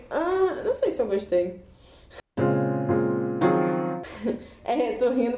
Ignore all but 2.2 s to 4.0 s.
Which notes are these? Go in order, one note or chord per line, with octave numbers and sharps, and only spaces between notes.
A#2 C#3 G#3 C4 F4
A#2 G#3 C4 F4
D#3 F3 F#3 C4 F4 G#4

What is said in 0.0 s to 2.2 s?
Ah, não sei se eu gostei.